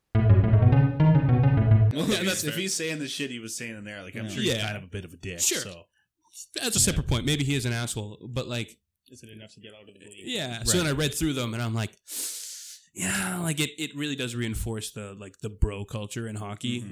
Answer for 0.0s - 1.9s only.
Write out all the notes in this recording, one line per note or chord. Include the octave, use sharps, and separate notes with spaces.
A2
F#2
A2
G#2
B2
C#3
D#3
C#3
B2
C#3
A2
A2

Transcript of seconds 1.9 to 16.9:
Well, yeah, that's, if he's saying the shit he was saying in there, like I'm Yeah. sure he's Yeah. kind of a bit of a dick. Sure. So that's a separate point maybe he is an asshole but like Is it enough to get out of the league? yeah so then i read through them and i'm like yeah like it, it really does reinforce the like the bro culture in hockey Mhm.